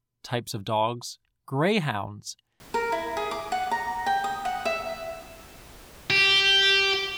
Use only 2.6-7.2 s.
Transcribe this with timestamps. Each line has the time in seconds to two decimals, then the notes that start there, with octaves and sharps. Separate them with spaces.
2.74 A#4
2.92 E4
3.17 G#4
3.31 D6
3.52 F#5
3.71 A#5
4.06 G5
4.24 D#6
4.45 F#5
4.65 E5
6.10 G4